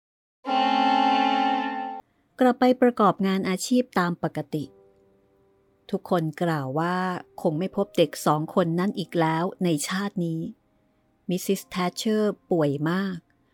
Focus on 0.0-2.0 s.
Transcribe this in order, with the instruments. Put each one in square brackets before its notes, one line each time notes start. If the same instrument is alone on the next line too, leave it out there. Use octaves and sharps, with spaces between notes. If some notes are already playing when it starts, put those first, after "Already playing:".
[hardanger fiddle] A3 C4 [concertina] C#4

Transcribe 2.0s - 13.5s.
กลับไปประกอบงานอาชีพตามปกติทุกคนกล่าวว่าคงไม่พบเด็กสองคนนั้นอีกแล้วในชาตินี้มิสซิสแทชเชอร์ป่วยมาก